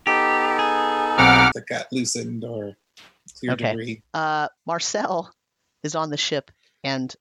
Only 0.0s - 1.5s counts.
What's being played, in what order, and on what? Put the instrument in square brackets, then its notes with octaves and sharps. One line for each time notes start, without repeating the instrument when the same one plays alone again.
[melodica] B3 D#4 A4 [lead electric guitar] G4
[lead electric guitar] G#4
[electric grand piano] B1 C4 A#5 [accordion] F#5 D6 F6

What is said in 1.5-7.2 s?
that got loosened or clear Okay. debris. uh, Marcel is on the ship, and